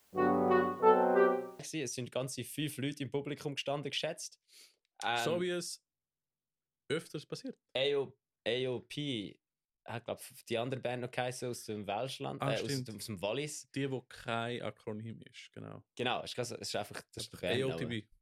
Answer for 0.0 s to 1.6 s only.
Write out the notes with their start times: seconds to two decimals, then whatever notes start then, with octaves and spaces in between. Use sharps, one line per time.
0.14 G2 D3 F#3 B3 F#4
0.47 F#4
0.80 B2 F#3 C4 A4
1.13 G4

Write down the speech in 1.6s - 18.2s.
Gewesen. Es sind ganze fünf Leute im Publikum gestanden, geschätzt. Ähm, so wie es öfters passiert. AO, AOP hat, glaube die andere Band noch geheißen aus dem Welschland, Ah, äh, aus, stimmt. aus dem Wallis. Die, wo kein Akronym ist, genau. Genau, es ist, es ist einfach das ist AOTB.